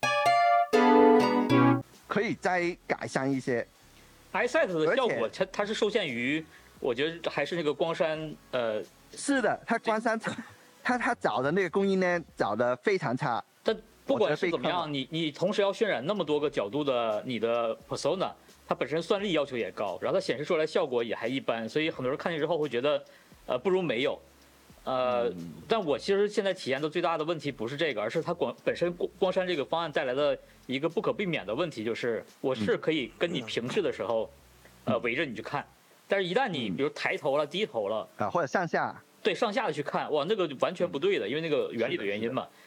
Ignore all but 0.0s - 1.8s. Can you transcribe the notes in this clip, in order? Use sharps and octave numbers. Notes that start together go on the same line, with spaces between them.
D5 G#5
F5
B3 D4 G#4 A4 F5 B5
G#3 F#4 A#5
B2 C#4 E4 G4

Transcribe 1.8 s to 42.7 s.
可以再改善一些。iSight 的效果，它它是受限于，我觉得还是那个光栅，呃，是的，它光山它它找的那个供应链找的非常差。它不管是怎么样，你你同时要渲染那么多个角度的你的 persona，它本身算力要求也高，然后它显示出来效果也还一般，所以很多人看见之后会觉得，呃，不如没有。呃，但我其实现在体验的最大的问题不是这个，而是它光本身光光山这个方案带来的一个不可避免的问题，就是我是可以跟你平视的时候，呃，围着你去看，但是一旦你比如抬头了、低头了，啊，或者上下，对上下的去看，哇，那个完全不对的，因为那个原理的原因嘛，